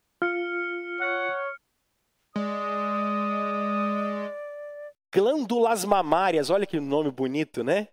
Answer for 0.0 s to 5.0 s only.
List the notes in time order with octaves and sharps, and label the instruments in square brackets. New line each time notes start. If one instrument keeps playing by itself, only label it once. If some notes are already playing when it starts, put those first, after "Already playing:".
[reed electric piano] F4 [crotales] F6 C#7
[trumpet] C#5 [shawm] F#5
[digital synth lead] G#3 [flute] D5 [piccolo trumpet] D#6